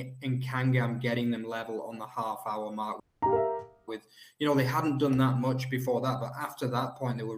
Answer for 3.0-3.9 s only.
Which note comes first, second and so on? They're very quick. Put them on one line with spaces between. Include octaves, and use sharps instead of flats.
A#5 G4 F5 A#4 E5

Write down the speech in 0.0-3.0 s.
in Kangam getting them level on the half hour mark.